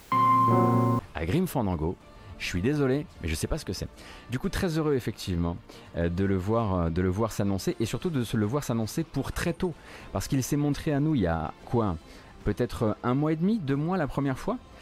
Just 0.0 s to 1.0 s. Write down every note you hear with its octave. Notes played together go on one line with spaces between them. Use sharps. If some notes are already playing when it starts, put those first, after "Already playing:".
A#2 F#3 C4 C6
A#2 F#3 C4